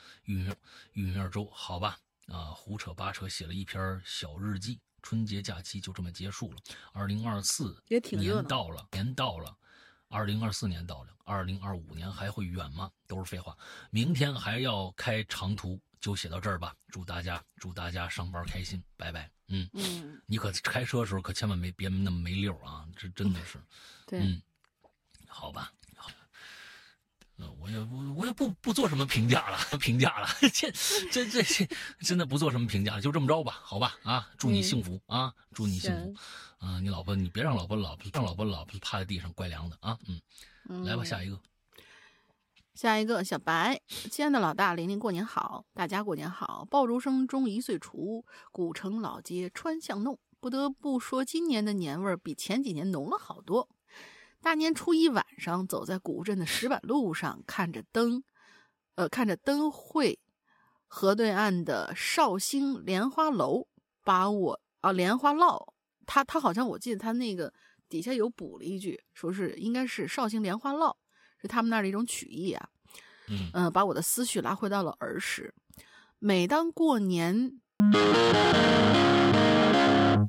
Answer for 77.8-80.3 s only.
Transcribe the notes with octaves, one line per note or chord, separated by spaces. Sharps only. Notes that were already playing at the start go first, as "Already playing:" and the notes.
Already playing: G#3
D#4 G#4
F2
F4 A#4
F2
D#4 G#4
F4
G#3 A#3 D#4
G#2
C#4 F4
G#2
G#3 A#3 D#4
G#3
C#4 F4
G#2